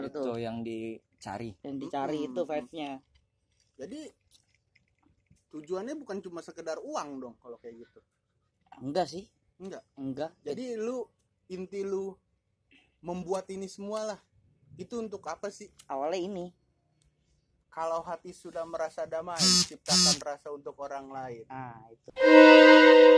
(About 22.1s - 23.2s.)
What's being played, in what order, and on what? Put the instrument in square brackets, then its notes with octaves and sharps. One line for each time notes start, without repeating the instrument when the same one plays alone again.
[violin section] D#4 B4 C5 A#5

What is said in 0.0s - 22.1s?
itu tuh. yang dicari Yang dicari Mm-mm. itu vibe-nya. Jadi tujuannya bukan cuma sekedar uang dong kalau kayak gitu. Enggak sih, Enggak. enggak. Jadi lu inti lu membuat ini semua lah. Itu untuk apa sih? awalnya ini Kalau hati sudah merasa damai, ciptakan rasa untuk orang lain. nah itu